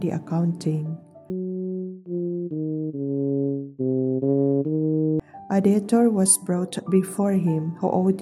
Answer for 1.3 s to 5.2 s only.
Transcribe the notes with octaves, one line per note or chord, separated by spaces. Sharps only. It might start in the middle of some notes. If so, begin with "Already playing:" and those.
Already playing: F#3
F3
D#3
C#3
C3
C#3
D#3